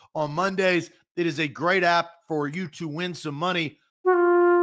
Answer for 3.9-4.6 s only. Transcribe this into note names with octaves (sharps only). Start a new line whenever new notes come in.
F#4
F4